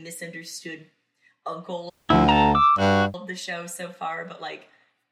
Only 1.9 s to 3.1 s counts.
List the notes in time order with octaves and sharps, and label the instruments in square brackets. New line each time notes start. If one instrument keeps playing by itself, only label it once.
[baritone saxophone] D2 [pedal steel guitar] F3 E4
[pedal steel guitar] A4 A5 A#5
D6 E6
[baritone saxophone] G2 [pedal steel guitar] F#4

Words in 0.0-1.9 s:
misunderstood uncle